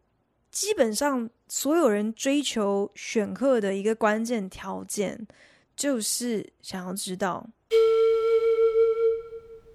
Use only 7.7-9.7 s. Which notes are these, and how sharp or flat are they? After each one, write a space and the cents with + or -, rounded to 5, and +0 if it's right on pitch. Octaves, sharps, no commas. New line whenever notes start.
A4 +40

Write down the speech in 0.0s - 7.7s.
基本上所有人追求选课的一个关键条件，就是想要知道